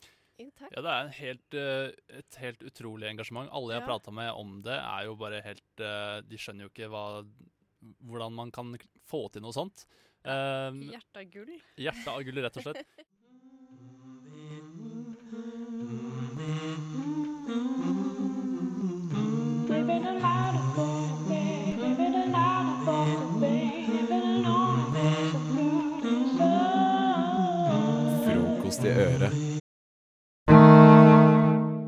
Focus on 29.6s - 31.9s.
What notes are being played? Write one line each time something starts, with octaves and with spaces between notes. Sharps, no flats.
D#3 A3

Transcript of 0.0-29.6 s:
Jo, takk. ja, det er en helt, eh, et helt utrolig engasjement. Alle jeg har Ja. prata med om det, er jo bare helt eh, De skjønner jo ikke hva, hvordan man kan få til noe sånt. Hjertet av gull. Hjertet av gull, rett og slett. i øret.